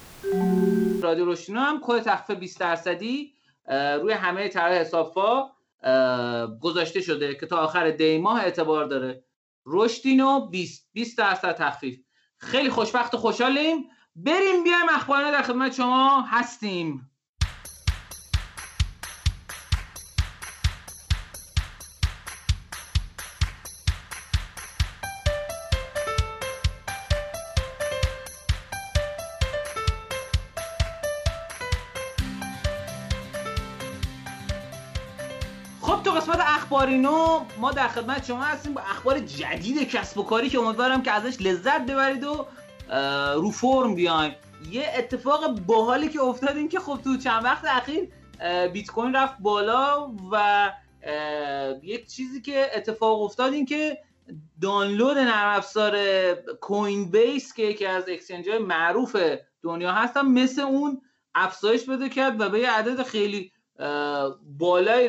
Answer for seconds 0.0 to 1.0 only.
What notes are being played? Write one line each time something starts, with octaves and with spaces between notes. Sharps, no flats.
G4
F#3
A3
F#4
G4